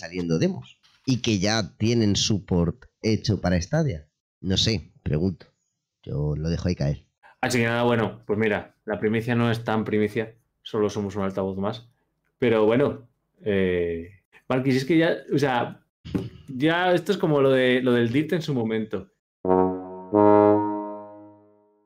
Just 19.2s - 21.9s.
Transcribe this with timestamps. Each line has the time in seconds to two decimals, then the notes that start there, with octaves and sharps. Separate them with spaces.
19.44 F#2
20.13 G#2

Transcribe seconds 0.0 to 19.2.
saliendo demos? Y que ya tienen support hecho para Stadia. No sé, pregunto. Yo lo dejo ahí caer. Así que nada, bueno, pues mira, la primicia no es tan primicia, solo somos un altavoz más. Pero bueno, eh, Marquis, es que ya, o sea, ya esto es como lo, de, lo del DIRT en su momento.